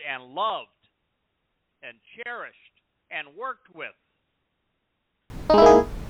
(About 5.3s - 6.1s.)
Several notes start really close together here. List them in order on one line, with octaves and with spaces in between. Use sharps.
D#4 G#3 E4 A#3 G#4